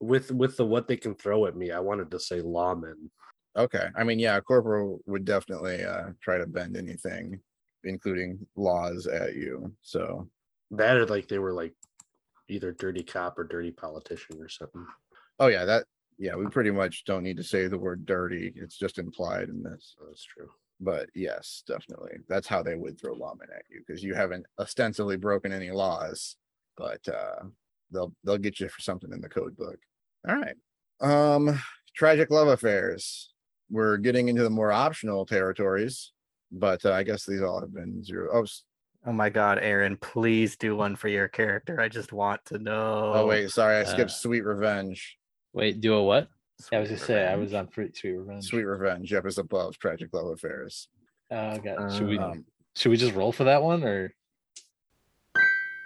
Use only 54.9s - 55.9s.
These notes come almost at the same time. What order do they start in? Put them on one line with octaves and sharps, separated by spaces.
G6 B6 C#7